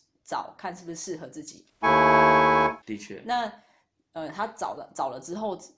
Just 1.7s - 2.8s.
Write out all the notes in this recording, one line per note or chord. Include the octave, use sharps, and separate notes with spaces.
D#2 A3 E4 G#5 C#6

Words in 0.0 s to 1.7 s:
找，看是不是适合自己。